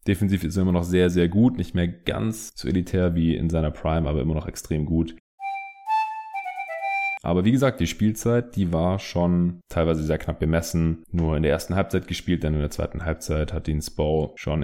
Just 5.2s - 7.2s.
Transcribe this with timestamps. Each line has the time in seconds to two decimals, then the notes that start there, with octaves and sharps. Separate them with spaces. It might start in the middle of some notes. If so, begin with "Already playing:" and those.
5.41 G5
5.87 A5
6.33 G5
6.45 F#5
6.56 G5
6.68 E5
6.80 G5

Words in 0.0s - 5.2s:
Defensiv ist er immer noch sehr, sehr gut, nicht mehr ganz so elitär wie in seiner Prime, aber immer noch extrem gut.